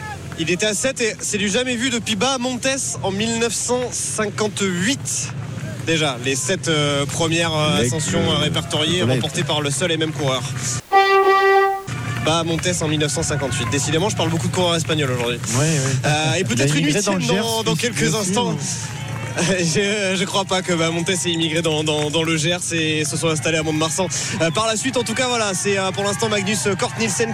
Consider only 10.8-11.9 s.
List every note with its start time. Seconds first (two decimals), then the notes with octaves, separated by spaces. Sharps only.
10.93 G4
11.24 G4